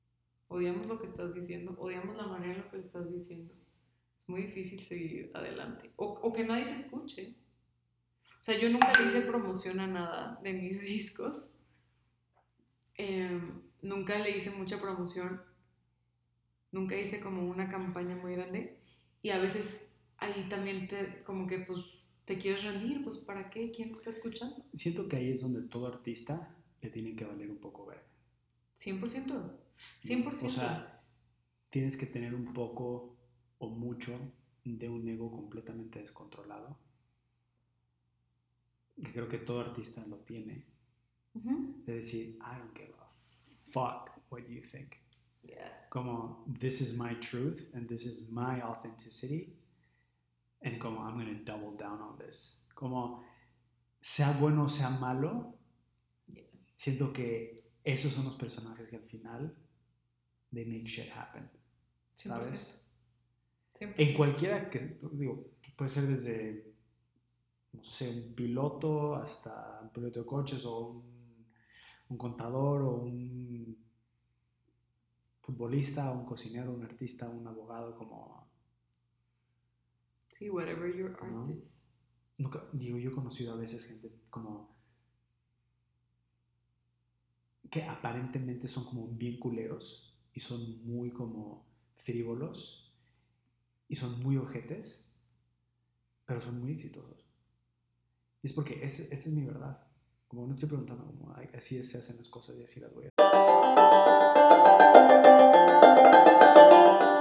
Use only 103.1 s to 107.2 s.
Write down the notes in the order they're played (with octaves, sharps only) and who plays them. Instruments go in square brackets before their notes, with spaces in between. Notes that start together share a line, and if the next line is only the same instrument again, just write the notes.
[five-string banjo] G3 D5
G3
F3
C4
G3 A4
G3
D4
D4
D4 C5
F3 F5
G3 G5
D4 G5
C4 F5
C4 D5
C4 D5
C4
F3
D4
C4 F5
C4
F5
F3 G5
F3 A5
D4 G5
F3 D5
G3 F4
G3
D4